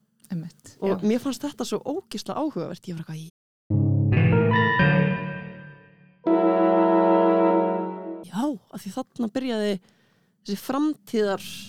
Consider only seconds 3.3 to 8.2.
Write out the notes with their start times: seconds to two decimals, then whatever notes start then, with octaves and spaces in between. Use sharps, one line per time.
3.70 G#2 C#3
4.12 B2 E3
4.32 A2 A#4
4.51 B5 A6 A#6
4.79 D3 F#3 G6
6.27 F#3 G#3 E4 A#4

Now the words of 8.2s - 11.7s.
já, af því þarna byrjaði þessi framtíðar